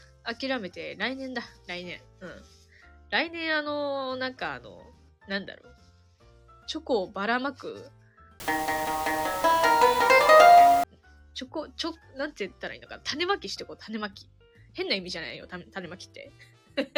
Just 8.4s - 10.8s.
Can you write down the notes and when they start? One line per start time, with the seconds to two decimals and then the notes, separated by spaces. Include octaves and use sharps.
8.48 D#3
8.68 D#3
8.87 D#3
9.06 D#3
9.25 F#3
9.44 E4
9.63 D#3 A#4
9.81 B3 B4
10.00 G3 A#4
10.10 C5
10.20 E3 D5
10.29 D#5
10.39 G3 F5
10.57 C#3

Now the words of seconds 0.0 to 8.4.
諦めて来年だ、来年。うん。来年あの、なんかあの、なんだろう。チョコをばらまく、